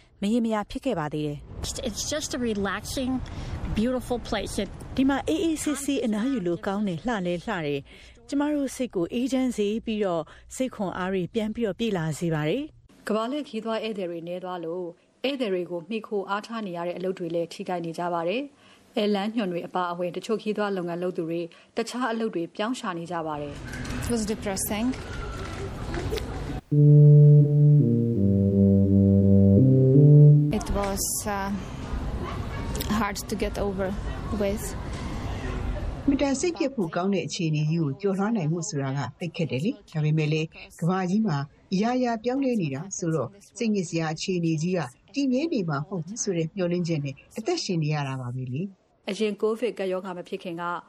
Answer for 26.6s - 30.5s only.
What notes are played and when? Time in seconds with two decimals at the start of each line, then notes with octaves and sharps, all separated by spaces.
26.72 D3
27.44 D3
27.80 A#2
28.16 G2
28.51 G2
28.87 G2
29.23 G2
29.59 C3
29.95 D3